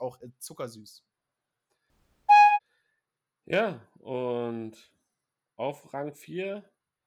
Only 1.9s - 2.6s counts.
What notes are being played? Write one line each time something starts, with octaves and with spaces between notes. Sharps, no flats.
G#5